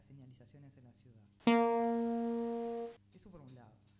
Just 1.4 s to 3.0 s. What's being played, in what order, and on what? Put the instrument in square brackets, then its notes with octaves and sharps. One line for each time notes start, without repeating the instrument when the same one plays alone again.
[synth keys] A#3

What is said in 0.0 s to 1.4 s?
señalizaciones en la ciudad.